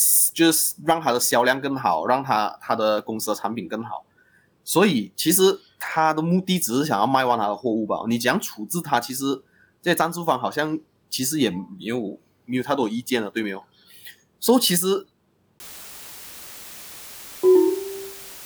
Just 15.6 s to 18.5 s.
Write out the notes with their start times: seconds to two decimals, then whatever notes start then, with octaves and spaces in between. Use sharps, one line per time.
17.43 F#4
17.55 E4
17.67 G4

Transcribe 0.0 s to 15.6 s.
就是让他的销量更好，让他他的公司的产品更好。所以其实他的目的只是想要卖完他的货物吧？你怎样处置他？其实这赞助方好像其实也没有没有太多意见了，对没有？所以其实